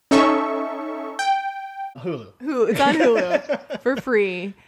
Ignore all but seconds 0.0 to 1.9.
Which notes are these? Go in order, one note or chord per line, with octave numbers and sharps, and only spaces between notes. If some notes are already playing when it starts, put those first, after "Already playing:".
C#4 D#4 A4 E5 C#6
G5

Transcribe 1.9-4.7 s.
Uh, Hulu. Hulu. It's on Hulu for free.